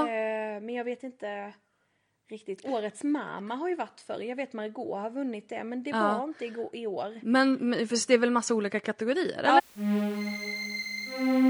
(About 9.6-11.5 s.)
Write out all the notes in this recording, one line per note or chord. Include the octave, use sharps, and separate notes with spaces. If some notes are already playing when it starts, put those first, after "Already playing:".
G#3
C7
C4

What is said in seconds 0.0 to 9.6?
Eh, men jag vet inte riktigt. Årets mamma har ju varit förr. Jag vet Margot har vunnit det men det ja. var inte i år. Men, för det är väl massa olika kategorier eller?